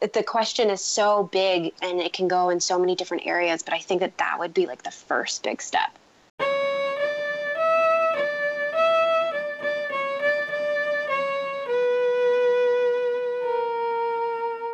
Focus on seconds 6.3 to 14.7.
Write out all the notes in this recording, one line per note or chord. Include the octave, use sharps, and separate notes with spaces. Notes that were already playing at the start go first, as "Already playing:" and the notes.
C#5
D5
E5
D5
E5
D5
D5
C#5
D5
D5
C#5
B4
A#4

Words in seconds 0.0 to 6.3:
the question is so big and it can go in so many different areas, but I think that that would be like the first big step.